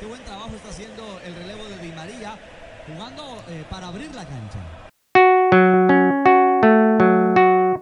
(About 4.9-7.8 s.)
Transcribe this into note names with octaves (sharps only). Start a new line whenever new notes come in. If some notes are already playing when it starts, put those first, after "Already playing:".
F#4
F#3
C#4
F#4
A3
F#3
F#4